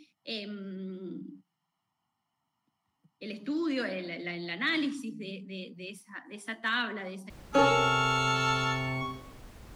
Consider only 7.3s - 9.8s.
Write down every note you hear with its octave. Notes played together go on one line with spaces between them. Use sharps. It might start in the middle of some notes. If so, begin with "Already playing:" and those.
C3 C#4 A4 A#4 C#6 F6